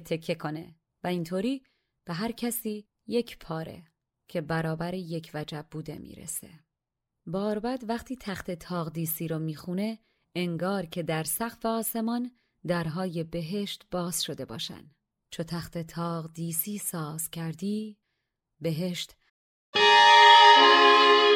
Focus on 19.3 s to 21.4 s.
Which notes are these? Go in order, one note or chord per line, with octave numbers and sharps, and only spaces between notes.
G#4 D5 A#5
C#4 F4